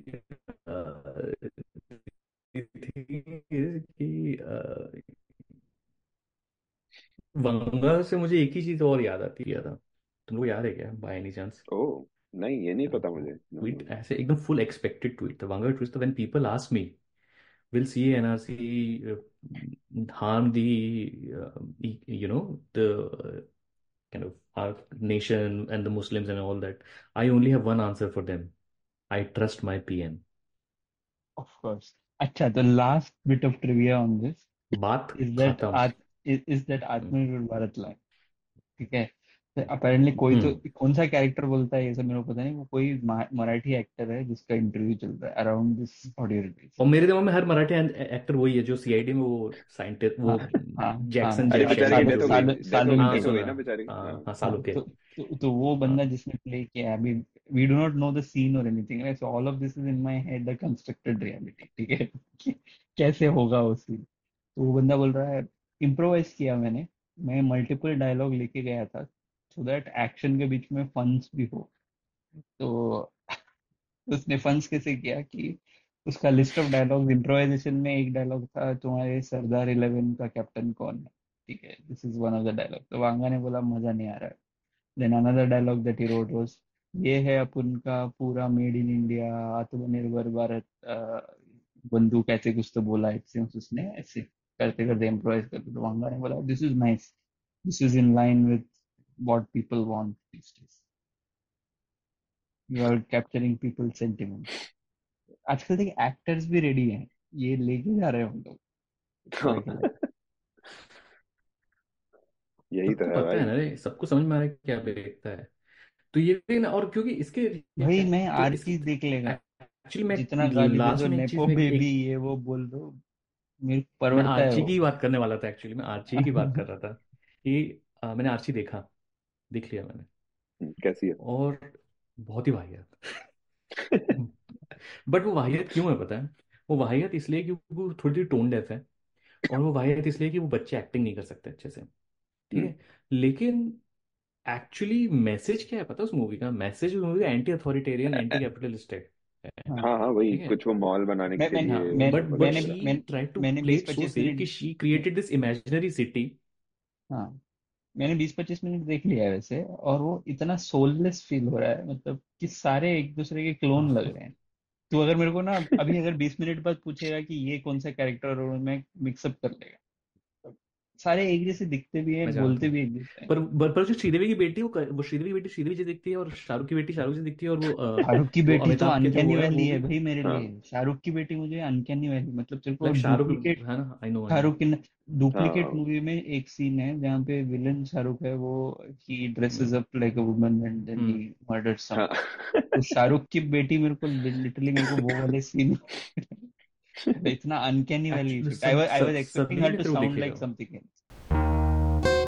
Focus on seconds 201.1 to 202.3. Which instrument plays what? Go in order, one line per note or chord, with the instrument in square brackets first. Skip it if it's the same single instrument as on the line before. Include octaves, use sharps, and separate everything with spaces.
[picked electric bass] D#2 D#3
[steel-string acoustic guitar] F#4 C5